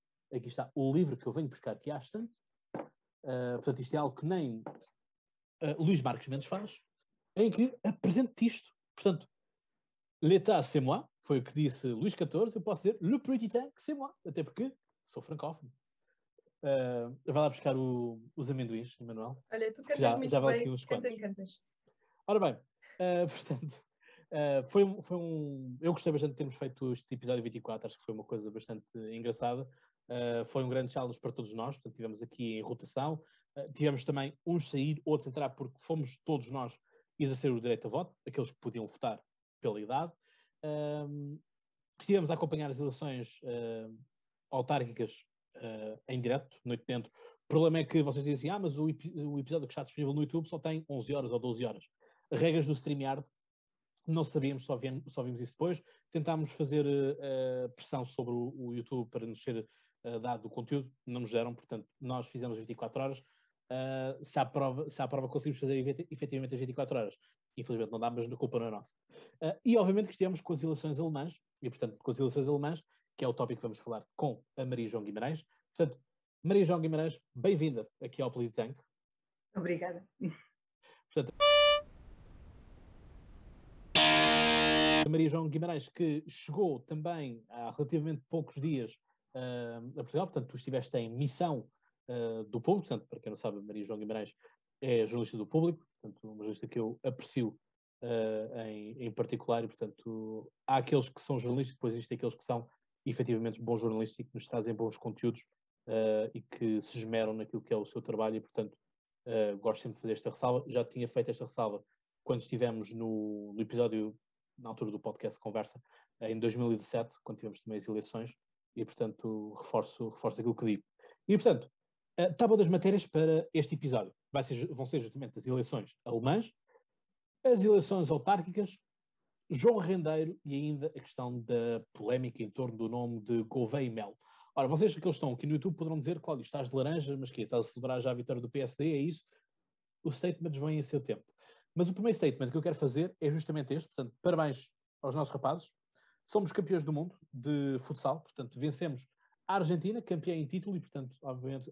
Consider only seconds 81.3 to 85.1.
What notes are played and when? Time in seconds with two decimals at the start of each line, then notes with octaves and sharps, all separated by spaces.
81.41 D5
83.96 D#3 A#3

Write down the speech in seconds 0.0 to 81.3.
Aqui está o livro que eu venho buscar aqui há bastante. Uh, portanto, isto é algo que nem uh, Luís Marques Mendes faz em que apresento isto. Portanto, l'état c'est moi, foi o que disse Luís XIV, eu posso dizer le politique c'est moi, até porque sou francófono. Uh, vai lá buscar o, os amendoins, Emanuel. Olha, tu cantas já, muito já bem, cantas, cantas. Ora bem, uh, portanto, uh, foi, um, foi um... Eu gostei bastante de termos feito este episódio 24, acho que foi uma coisa bastante engraçada. Uh, foi um grande challenge para todos nós, portanto, tivemos aqui em rotação, tivemos também uns sair, outros entrar, porque fomos todos nós exercer o direito a voto, aqueles que podiam votar pela idade. Estivemos a acompanhar as eleições uh, autárquicas uh, em direto, noite dentro. O problema é que vocês dizem assim, ah, mas o, o, episódio que está disponível no YouTube só tem 11 horas ou 12 horas. Regras do StreamYard, não sabíamos, só, vimos, só vimos isso depois. Tentámos fazer uh, pressão sobre o, o, YouTube para nos ser dado o conteúdo, não nos deram, portanto, nós fizemos 24 horas uh, se, à prova, se à prova conseguimos fazer efetivamente as 24 horas. Infelizmente não dá, mas a culpa não é nossa. Uh, e obviamente que estivemos com as eleições alemãs, e portanto com as eleições alemãs, que é o tópico que vamos falar com a Maria João Guimarães. Portanto, Maria João Guimarães, bem-vinda aqui ao Polititank. Obrigada. Portanto,